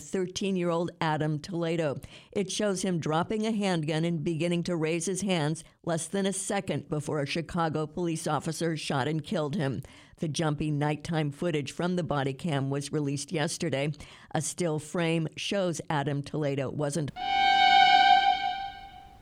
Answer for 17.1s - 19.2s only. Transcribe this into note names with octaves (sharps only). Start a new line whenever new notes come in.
F#5 G5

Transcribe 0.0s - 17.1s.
13 year old Adam Toledo. It shows him dropping a handgun and beginning to raise his hands less than a second before a Chicago police officer shot and killed him. The jumpy nighttime footage from the body cam was released yesterday. A still frame shows Adam Toledo wasn't